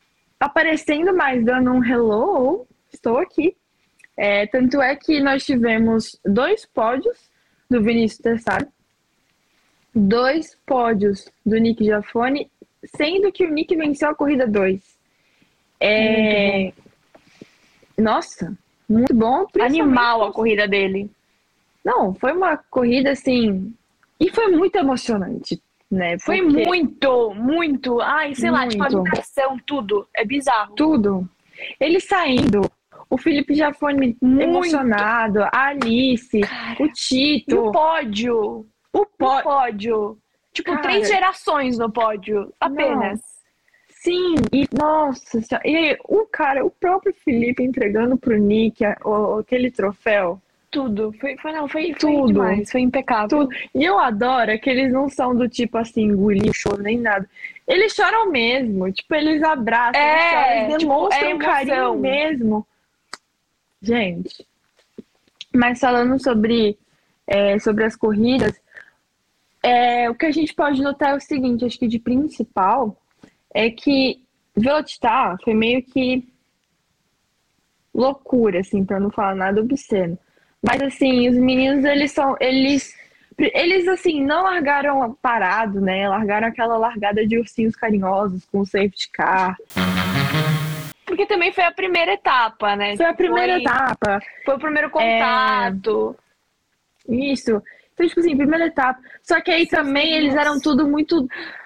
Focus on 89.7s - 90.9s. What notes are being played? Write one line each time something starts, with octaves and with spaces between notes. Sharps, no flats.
F#2
F#2
C#3
D#3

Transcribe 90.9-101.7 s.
Porque também foi a primeira etapa, né? Foi a primeira Foi- etapa. Foi o primeiro contato. Isso. Então, tipo assim, primeira etapa. Só que aí também eles eram tudo muito.